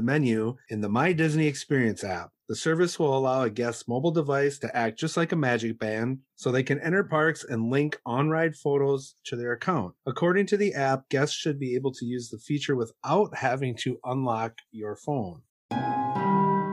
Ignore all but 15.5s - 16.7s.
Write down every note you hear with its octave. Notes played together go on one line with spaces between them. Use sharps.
C3 G#5
D#3 G3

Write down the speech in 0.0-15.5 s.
menu in the My Disney Experience app. The service will allow a guest's mobile device to act just like a magic band, so they can enter parks and link on-ride photos to their account. According to the app, guests should be able to use the feature without having to unlock your phone.